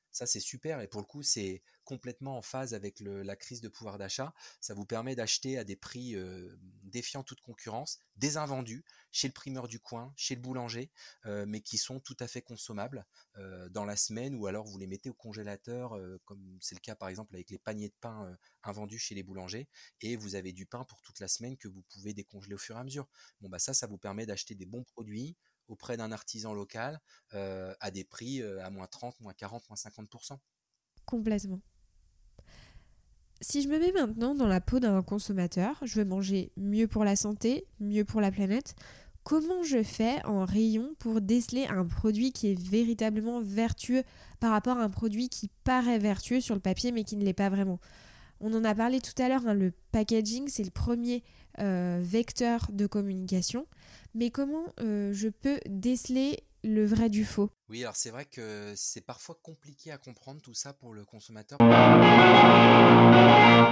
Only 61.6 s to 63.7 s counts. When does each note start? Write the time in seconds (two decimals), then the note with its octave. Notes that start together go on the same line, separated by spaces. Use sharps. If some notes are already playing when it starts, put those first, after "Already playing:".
Already playing: A#2
61.71 F3 D#4
61.95 A#2
62.02 G#4
62.18 F3 F#4
62.34 G#4
62.42 A#2 F#4
62.50 G#4
62.65 F3
62.89 A#2
63.12 F3 F#4
63.28 G#4
63.36 A#2
63.43 A#4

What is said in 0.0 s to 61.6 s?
Ça, c'est super et pour le coup, c'est complètement en phase avec la crise de pouvoir d'achat. Ça vous permet d'acheter à des prix euh, défiant toute concurrence, des invendus, chez le primeur du coin, chez le boulanger, euh, mais qui sont tout à fait consommables euh, dans la semaine ou alors vous les mettez au congélateur, comme c'est le cas par exemple avec les paniers de pain invendus chez les boulangers, et vous avez du pain pour toute la semaine que vous pouvez décongeler au fur et à mesure. Bon, bah ça, ça vous permet d'acheter des bons produits auprès d'un artisan local euh, à des prix euh, à moins 30, moins 40, moins 50%. Complètement. Si je me mets maintenant dans la peau d'un consommateur, je veux manger mieux pour la santé, mieux pour la planète, comment je fais en rayon pour déceler un produit qui est véritablement vertueux par rapport à un produit qui paraît vertueux sur le papier mais qui ne l'est pas vraiment? On en a parlé tout à l'heure, hein, le packaging, c'est le premier euh, vecteur de communication. Mais comment euh, je peux déceler le vrai du faux? Oui, alors c'est vrai que c'est parfois compliqué à comprendre tout ça pour le consommateur